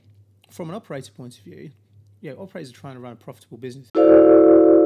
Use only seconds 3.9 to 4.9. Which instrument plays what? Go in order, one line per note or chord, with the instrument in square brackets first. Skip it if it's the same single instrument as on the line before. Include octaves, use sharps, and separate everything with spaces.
[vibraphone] E4 F#4 A4 C5 D5 F5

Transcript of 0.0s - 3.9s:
From an operator point of view, yeah, operators are trying to run a profitable business.